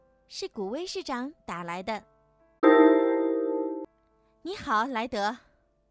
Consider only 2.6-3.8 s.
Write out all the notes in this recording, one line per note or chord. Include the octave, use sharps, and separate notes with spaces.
D#4 E4 G4 A#4 C5 A5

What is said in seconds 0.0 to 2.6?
是古威市长打来的。